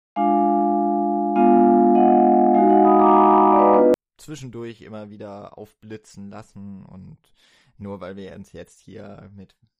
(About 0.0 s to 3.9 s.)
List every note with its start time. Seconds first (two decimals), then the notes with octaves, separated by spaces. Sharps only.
0.16 G#3 D4 F4 F5 G#5
1.36 G#3 B3 D4 F4 F5 G#5
1.95 D#5 F#5
2.54 G#3 D#4 F#4 F5 G#5
2.69 D#5 F#5
2.84 B5 D#6
2.99 A#5 D6
3.14 G#5 B5
3.29 G#5 B5
3.52 D5
3.59 B4 D#5
3.73 B3 D4 F4 B4 D#5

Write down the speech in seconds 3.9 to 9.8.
zwischendurch immer wieder aufblitzen lassen und nur weil wir uns jetzt hier mit